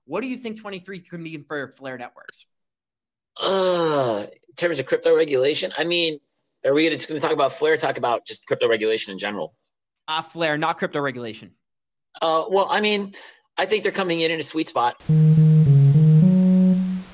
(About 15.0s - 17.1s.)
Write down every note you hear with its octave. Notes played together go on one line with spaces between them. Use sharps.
D#3
D#3
C#3
D#3
F#3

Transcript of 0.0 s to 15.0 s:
What do you think 23 could mean for Flare networks? Uh, in terms of crypto regulation, I mean, are we just going to talk about Flare? Talk about just crypto regulation in general? Uh, Flare, not crypto regulation. Uh, well, I mean, I think they're coming in in a sweet spot.